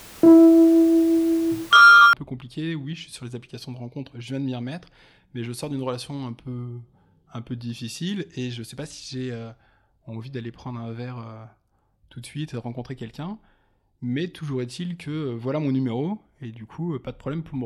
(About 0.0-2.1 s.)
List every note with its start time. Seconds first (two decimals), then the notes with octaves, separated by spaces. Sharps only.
0.23 E4
1.73 D6 D#6 F6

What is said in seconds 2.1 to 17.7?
peu compliquée. Oui, je suis sur les applications de rencontre, je viens de m'y remettre, mais je sors d'une relation un peu un peu difficile et je sais pas si j'ai envie d'aller prendre un verre tout de suite, rencontrer quelqu'un. Mais toujours est-il que voilà mon numéro et du coup, pas de problème pour me